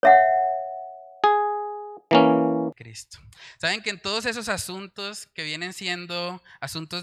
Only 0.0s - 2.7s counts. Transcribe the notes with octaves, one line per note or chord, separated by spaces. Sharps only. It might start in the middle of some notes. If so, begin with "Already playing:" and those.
C#5 E5 F#5
G#4
E3 A#3 C#4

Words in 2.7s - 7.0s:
Cristo. Saben que en todos esos asuntos que vienen siendo asuntos